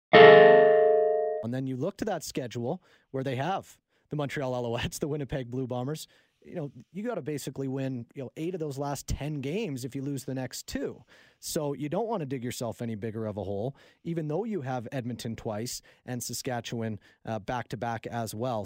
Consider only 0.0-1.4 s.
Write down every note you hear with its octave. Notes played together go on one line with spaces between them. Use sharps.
G#4 A4 D#5 F5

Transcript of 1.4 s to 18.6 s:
And then you look to that schedule where they have the Montreal Alouettes, the Winnipeg Blue Bombers, you know, you got to basically win, you know, eight of those last 10 games if you lose the next two. So you don't want to dig yourself any bigger of a hole, even though you have Edmonton twice and Saskatchewan uh, back to back as well.